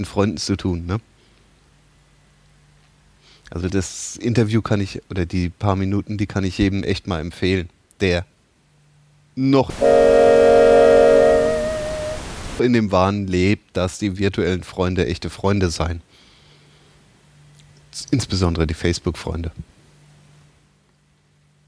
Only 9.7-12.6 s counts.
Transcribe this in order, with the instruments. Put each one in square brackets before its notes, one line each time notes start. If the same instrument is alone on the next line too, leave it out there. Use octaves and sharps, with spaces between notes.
[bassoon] C#3 [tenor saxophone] A#3 [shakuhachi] D#5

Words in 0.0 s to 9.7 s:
Freunden zu tun, ne? Also das Interview kann ich, oder die paar Minuten, die kann ich jedem echt mal empfehlen, der noch